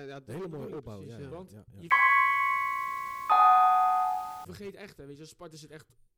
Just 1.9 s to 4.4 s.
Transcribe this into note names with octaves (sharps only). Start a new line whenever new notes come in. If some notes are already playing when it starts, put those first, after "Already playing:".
C6 C#6 G#6 B6 C#7
F#5 G#5 A5 D#6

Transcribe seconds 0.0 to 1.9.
Ja, hele mooie precies, opbouw. Ja, ja. ja, Want ja, ja, je ja.